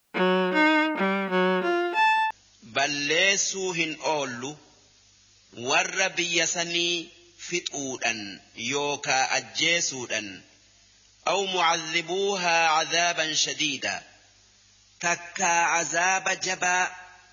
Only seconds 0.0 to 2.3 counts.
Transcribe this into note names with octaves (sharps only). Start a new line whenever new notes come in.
F#3
D#4
G3
F#3
F4
A5